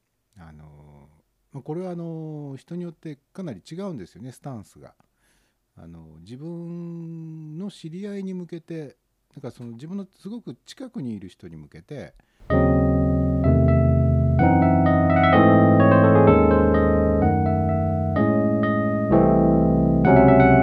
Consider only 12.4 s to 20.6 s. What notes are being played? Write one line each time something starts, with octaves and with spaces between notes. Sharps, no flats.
D#2 C#3 F#3 C4 D#5
E2 C3 D#3 A3 E5
E5
F#2 E3 C4 D#4 F#5
E5
D#5
E5
F#5
E5
G#2 E3 A3 C4 D#5
C#5
C5
A4
G#4
D#2 D#3 G#3 C#4 A4
C5
D#5
F#2 D#3 A3 F#5
E5
E5
A2 G#3 C#4 D#5
D#5
C2 C3 E3 A3 C4
C#2 C3 F#3 C#4 F#5
E5
E5
F#5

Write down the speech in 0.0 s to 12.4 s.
あのまあこれはあの人によってかなり違うんですよねスタンスが。あの自分の知り合いに向けてなんかその自分のすごく近くにいる人に向けて